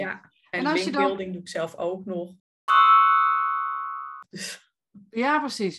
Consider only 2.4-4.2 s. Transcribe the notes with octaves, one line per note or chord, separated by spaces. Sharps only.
C6 C#6 D#6 E6 F#6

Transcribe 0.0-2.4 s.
ja. En, En als je dan- linkbuilding doe ik zelf ook nog.